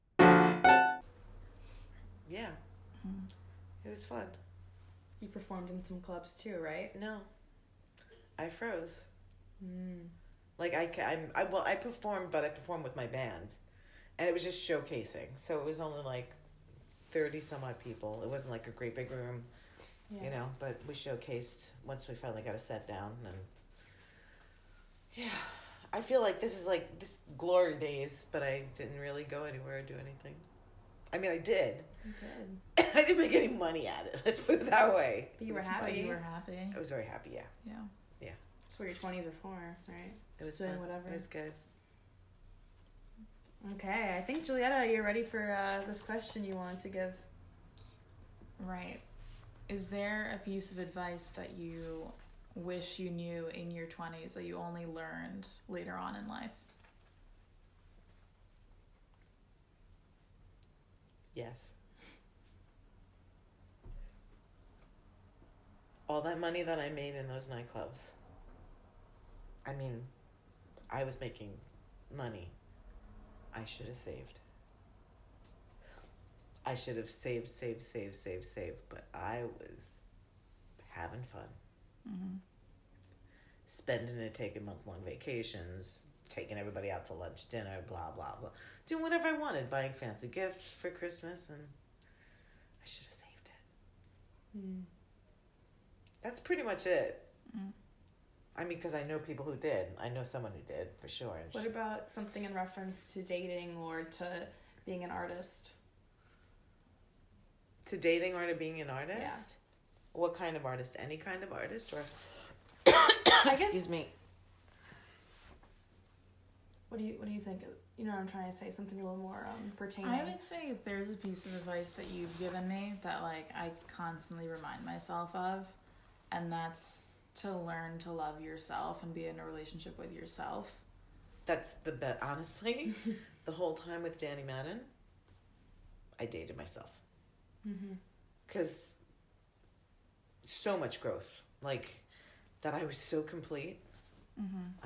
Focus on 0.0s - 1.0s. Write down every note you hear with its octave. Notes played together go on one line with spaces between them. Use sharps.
A#1 D3 F3 F#4
F#5 A5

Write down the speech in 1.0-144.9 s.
yeah, Mhm. it was fun. You performed in some clubs too, right? No, I froze. Mm. Like I, ca- I'm, I well, I performed, but I performed with my band, and it was just showcasing. So it was only like thirty some odd people. It wasn't like a great big room, Yeah. you know. But we showcased once we finally got a set down, and yeah, I feel like this is like this glory days, but I didn't really go anywhere or do anything. I mean, I did. Good. I didn't make any money at it. Let's put it that way. But you were But happy. you were happy. I was very happy. Yeah, Yeah. That's what your twenties are for, right? it was Just doing fun. whatever. It was good. Okay, I think Julieta, you're ready for uh, this question you wanted to give. Right. Is there a piece of advice that you wish you knew in your 20s that you only learned later on in life? Yes. All that money that I made in those nightclubs. I mean, I was making money. I should have saved. I should have saved, saved, saved, saved, saved, but I was having fun. Mm-hmm. Spending it, taking month long vacations, taking everybody out to lunch, dinner, blah, blah, blah. Doing whatever I wanted, buying fancy gifts for Christmas, and I should have saved it. Mm. That's pretty much it. Mm. I mean, because I know people who did. I know someone who did for sure. What she- about something in reference to dating or to being an artist? to dating or to being an artist? What kind of artist? Any kind of artist, or I guess. excuse me. What do you What do you think? You know what I'm trying to say? Something a little more um, pertaining. I would say if there's a piece of advice that you've given me that like I constantly remind myself of, and that's to learn to love yourself and be in a relationship with yourself. That's the bet. Honestly, the whole time with Danny Madden, I dated myself Mm-hmm. because so much growth, like that. I was so complete. Mm-hmm.